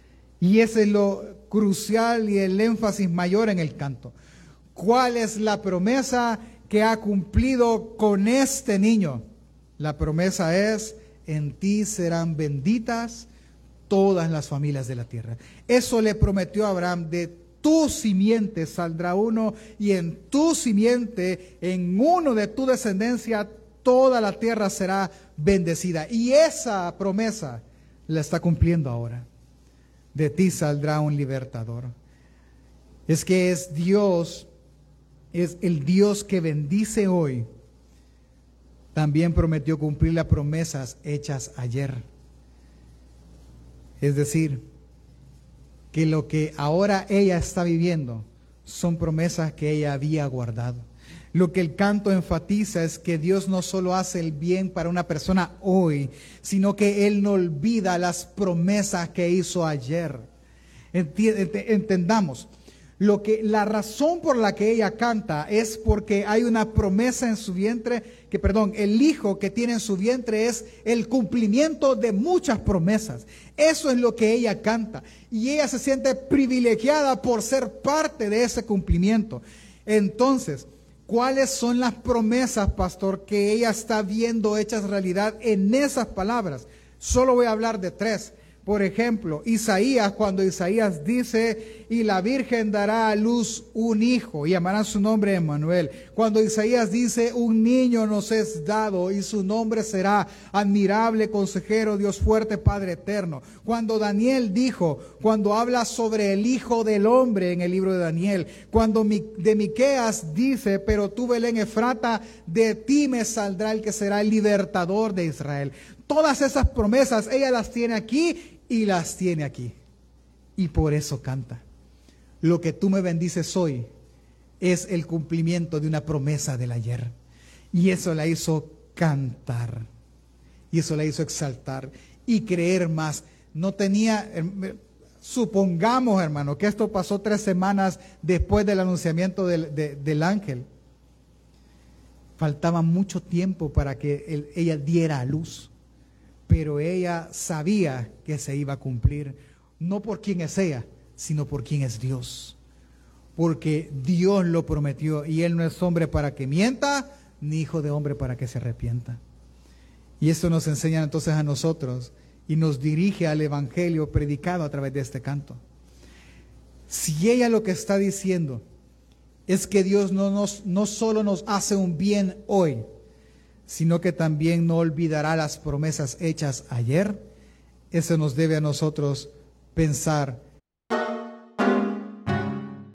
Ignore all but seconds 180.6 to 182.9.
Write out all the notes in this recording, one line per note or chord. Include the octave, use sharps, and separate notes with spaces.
A#3 F#4 A4 D#5
G#3 A#3 B3 C#4 F4 G4
G#2 C#3 G3 F#4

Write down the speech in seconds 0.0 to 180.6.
Y ese es lo crucial y el énfasis mayor en el canto. ¿Cuál es la promesa que ha cumplido con este niño? La promesa es, en ti serán benditas todas las familias de la tierra. Eso le prometió a Abraham, de tu simiente saldrá uno y en tu simiente, en uno de tu descendencia, toda la tierra será bendecida. Y esa promesa la está cumpliendo ahora. De ti saldrá un libertador. Es que es Dios, es el Dios que bendice hoy también prometió cumplir las promesas hechas ayer. Es decir, que lo que ahora ella está viviendo son promesas que ella había guardado. Lo que el canto enfatiza es que Dios no solo hace el bien para una persona hoy, sino que Él no olvida las promesas que hizo ayer. Entendamos, lo que la razón por la que ella canta es porque hay una promesa en su vientre, que perdón, el hijo que tiene en su vientre es el cumplimiento de muchas promesas. Eso es lo que ella canta y ella se siente privilegiada por ser parte de ese cumplimiento. Entonces, ¿cuáles son las promesas, pastor, que ella está viendo hechas realidad en esas palabras? Solo voy a hablar de tres. Por ejemplo, Isaías, cuando Isaías dice, y la Virgen dará a luz un hijo, y llamarán su nombre Emmanuel. Cuando Isaías dice, un niño nos es dado, y su nombre será admirable consejero, Dios fuerte, Padre eterno. Cuando Daniel dijo, cuando habla sobre el Hijo del Hombre en el libro de Daniel, cuando de Miqueas dice, pero tú Belén Efrata, de ti me saldrá el que será el libertador de Israel. Todas esas promesas ella las tiene aquí y las tiene aquí. Y por eso canta. Lo que tú me bendices hoy es el cumplimiento de una promesa del ayer. Y eso la hizo cantar. Y eso la hizo exaltar y creer más. No tenía, supongamos hermano, que esto pasó tres semanas después del anunciamiento del, del ángel. Faltaba mucho tiempo para que ella diera a luz. Pero ella sabía que se iba a cumplir, no por quién es ella, sino por quién es Dios. Porque Dios lo prometió y Él no es hombre para que mienta, ni hijo de hombre para que se arrepienta. Y esto nos enseña entonces a nosotros y nos dirige al Evangelio predicado a través de este canto. Si ella lo que está diciendo es que Dios no, nos, no solo nos hace un bien hoy, sino que también no olvidará las promesas hechas ayer, eso nos debe a nosotros pensar